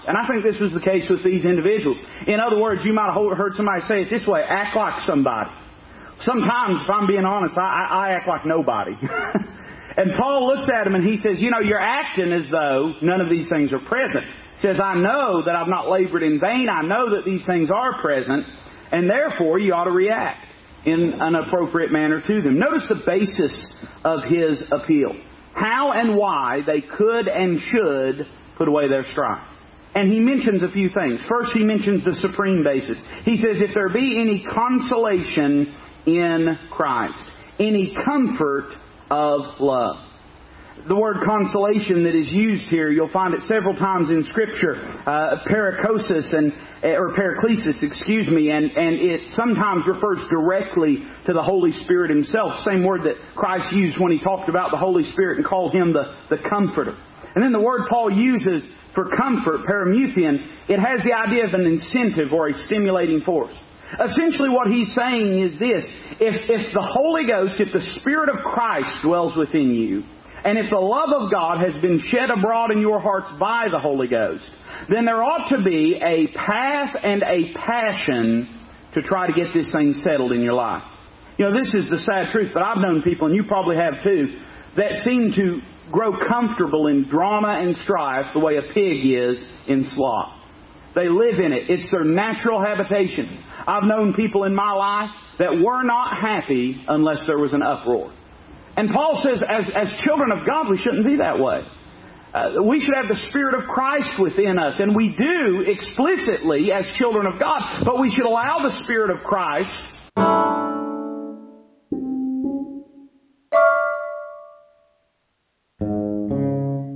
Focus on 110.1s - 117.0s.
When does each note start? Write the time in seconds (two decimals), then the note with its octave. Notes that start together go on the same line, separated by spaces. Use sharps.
110.17 A3 C#4 D4 E4
111.92 C4
112.44 C#4
113.52 D5 E5 C#6 D6 F6
115.81 G#2
116.31 C#3